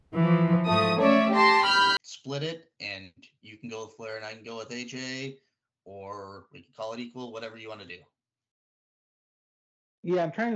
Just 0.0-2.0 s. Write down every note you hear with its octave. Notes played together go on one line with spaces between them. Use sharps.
E3 F3
G#2 F3 A3 D#6
A3 C#4 C#5 D5 E5
G4 A5 C6 A#6
B5 F6 G6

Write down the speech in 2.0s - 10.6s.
split it and you can go with Flair and I can go with AJ, or we can call it equal, whatever you want to do. Yeah, I'm trying